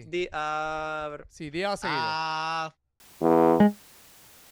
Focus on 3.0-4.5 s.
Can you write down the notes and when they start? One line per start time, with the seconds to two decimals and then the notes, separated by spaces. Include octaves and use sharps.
3.21 E2
3.60 G#3